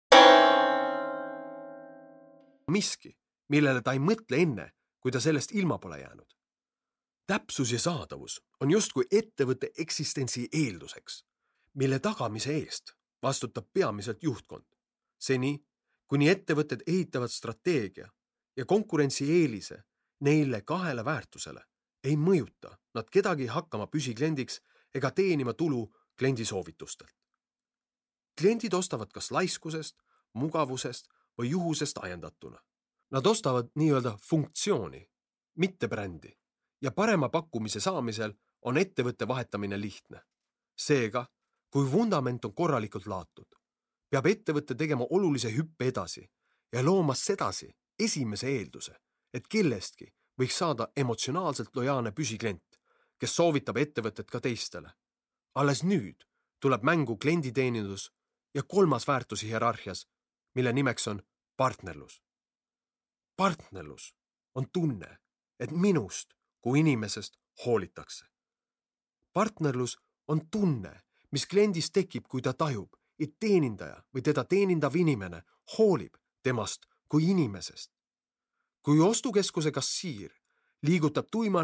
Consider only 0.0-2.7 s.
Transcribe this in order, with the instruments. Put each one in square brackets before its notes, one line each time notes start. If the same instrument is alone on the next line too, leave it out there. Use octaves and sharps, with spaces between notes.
[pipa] D#3 E3 C4 C#4